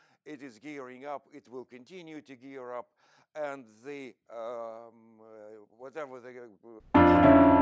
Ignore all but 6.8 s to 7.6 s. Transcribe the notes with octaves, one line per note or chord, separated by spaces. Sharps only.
F2 D4 F4
F4
D3 C#4 E4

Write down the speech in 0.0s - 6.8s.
It is gearing up. It will continue to gear up, and the um, whatever the